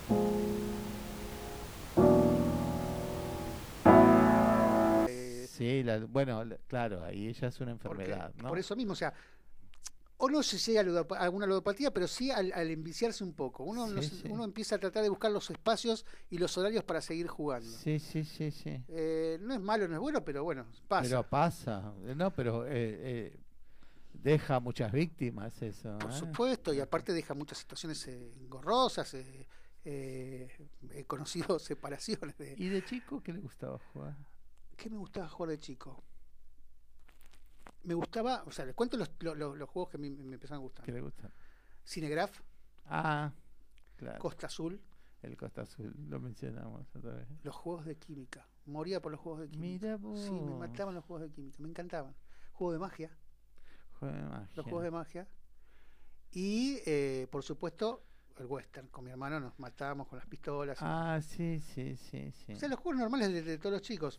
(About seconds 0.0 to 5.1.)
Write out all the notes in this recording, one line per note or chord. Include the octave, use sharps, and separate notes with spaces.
A#2 F3 G#3
E2 B2 F#3 A#3 D4
A1 A2 F#3 B3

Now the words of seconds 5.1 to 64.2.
Eh. Sí, bueno, claro, ahí ella es una enfermedad. ¿no? Por eso mismo, o sea, o no se llega a alguna ludopatía, pero sí al, enviciarse un poco. Uno, uno empieza a tratar de buscar los espacios y los horarios para seguir jugando. Sí, sí, sí, sí. Eh, no es malo, no es bueno, pero bueno, pasa. Pero pasa, no, pero eh, eh, deja muchas víctimas eso. Por supuesto, y aparte deja muchas situaciones engorrosas. he conocido separaciones. De... ¿Y de chico qué le gustaba jugar? ¿Qué me gustaba jugar de chico? Me gustaba, o sea, les cuento los, los, juegos que mí me empezaron a gustar. ¿Qué le gustan? Cinegraph. Ah, claro. Costa Azul. El Costa Azul, lo mencionamos otra vez. Los juegos de química. Moría por los juegos de química. Mira vos. Sí, me mataban los juegos de química, me encantaban. Juego de magia. Juego de magia. Los juegos de magia. Y, eh, por supuesto, el western. Con mi hermano nos matábamos con las pistolas. Ah, sí, sí, sí, sí. O sea, los juegos normales de, de todos los chicos.